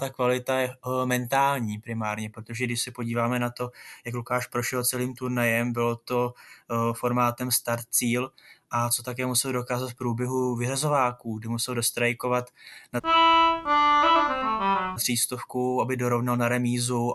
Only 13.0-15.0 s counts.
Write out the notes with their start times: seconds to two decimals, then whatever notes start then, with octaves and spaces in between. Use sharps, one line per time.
13.06 E4
13.67 D4
14.03 E4
14.15 D4
14.28 C4
14.44 A3
14.59 G3
14.75 F#3